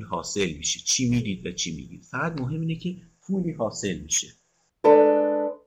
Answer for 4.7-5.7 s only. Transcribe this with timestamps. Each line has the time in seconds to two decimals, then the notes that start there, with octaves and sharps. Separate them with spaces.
4.84 G#3 D4 A4 B4